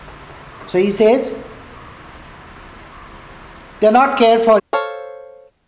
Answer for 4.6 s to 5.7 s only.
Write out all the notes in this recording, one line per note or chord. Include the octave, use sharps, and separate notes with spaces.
A4 C5 C#5 F5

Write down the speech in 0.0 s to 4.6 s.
So he says, they are not cared for.